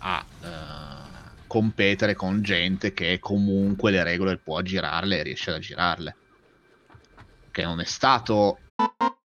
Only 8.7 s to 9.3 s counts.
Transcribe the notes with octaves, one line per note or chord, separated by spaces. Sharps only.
A3 B3
A#3 C4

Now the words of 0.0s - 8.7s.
a, eh, competere con gente che comunque le regole può aggirarle e riesce ad aggirarle. Che non è stato.